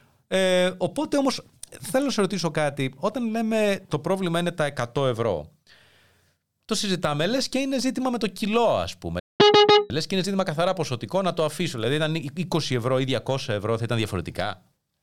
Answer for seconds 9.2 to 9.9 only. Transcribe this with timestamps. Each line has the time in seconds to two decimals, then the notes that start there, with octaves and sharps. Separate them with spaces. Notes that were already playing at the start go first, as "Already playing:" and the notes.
9.41 G#4
9.54 G#4
9.69 G#4